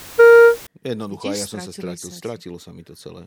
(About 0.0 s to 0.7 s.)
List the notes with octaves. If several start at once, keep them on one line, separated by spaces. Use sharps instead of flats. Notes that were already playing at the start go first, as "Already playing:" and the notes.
A#4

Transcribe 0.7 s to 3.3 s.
Jednoducho, aj ja som sa strátil. Stratilo sa mi to celé.